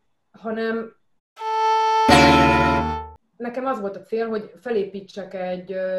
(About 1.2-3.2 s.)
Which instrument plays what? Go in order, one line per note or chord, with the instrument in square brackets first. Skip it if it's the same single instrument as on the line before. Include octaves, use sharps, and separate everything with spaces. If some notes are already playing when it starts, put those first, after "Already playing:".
[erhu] A4
[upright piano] D#2 [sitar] C#3 E4 F4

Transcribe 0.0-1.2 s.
hanem